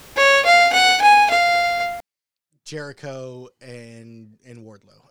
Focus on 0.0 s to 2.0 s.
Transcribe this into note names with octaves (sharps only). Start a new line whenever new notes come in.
C#5
F5
F#5
G#5
F5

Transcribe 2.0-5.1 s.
Jericho, and and Wardlow.